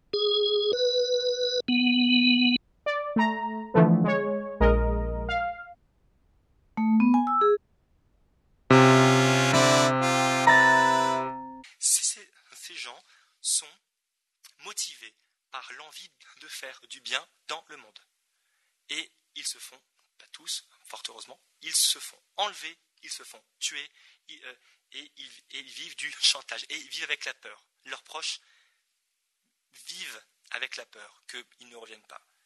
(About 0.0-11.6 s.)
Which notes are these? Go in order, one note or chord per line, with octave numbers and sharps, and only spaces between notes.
G#4
B4
B3
D5
A3 A#5
D3 E3 F3 A3 B3
G#3 C#5
A#1 G#3 A#4 D#5
F5
A3
B3
G#5
E6
G#4
C3 C#4 F4
D3 C4 E4 D5
F4 G4
E4 B4 A#5 A6